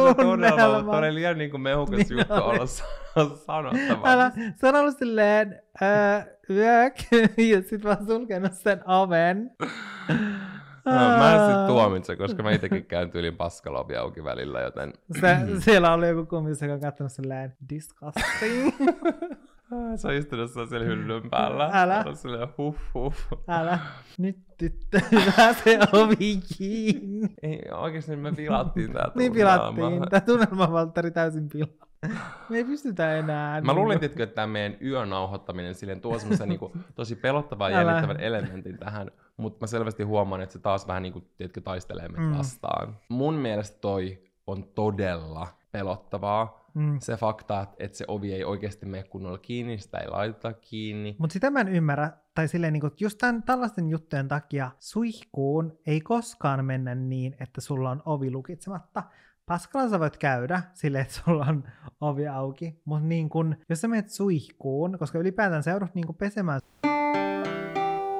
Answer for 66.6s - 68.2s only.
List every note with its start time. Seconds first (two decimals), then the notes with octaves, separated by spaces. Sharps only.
66.84 D4
67.14 G3
67.45 E3
67.75 G4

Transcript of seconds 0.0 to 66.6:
tunnelman. Tuo oli liian niin mehukas juttu olla sanottavaa. Älä, se on ollut silleen, äh, yök, ja sit vaan sulkenut sen oven. No, mä en sit tuomitse, koska mä itekin käyn tyylin paskalovi auki välillä, joten... Se, siellä oli joku kummis, joka on katsonut silleen, disgusting. Se on istunut siellä hyllyn päällä. Älä. On silleen huh huh. Älä. Nyt tyttö, se ovi kiinni. Ei, oikeesti me pilattiin tää Niin pilattiin. Tää tunnelma Valtteri täysin pilaa. Me ei pystytä enää. Mä luulin, että tämä meidän yönauhoittaminen silleen tuo semmoisen niin tosi pelottavan ja jännittävän elementin tähän, mutta mä selvästi huomaan, että se taas vähän niin kuin, tiedätkö, taistelee meitä mm. vastaan. Mun mielestä toi on todella pelottavaa. Mm. Se fakta, että se ovi ei oikeasti mene kunnolla kiinni, sitä ei laiteta kiinni. Mutta sitä mä en ymmärrä, tai silleen niin kuin, just tämän, tällaisten juttujen takia suihkuun ei koskaan mennä niin, että sulla on ovi lukitsematta, Paskalla sä voit käydä silleen, että sulla on ovi auki, mutta niin kun, jos sä menet suihkuun, koska ylipäätään sä joudut niin pesemään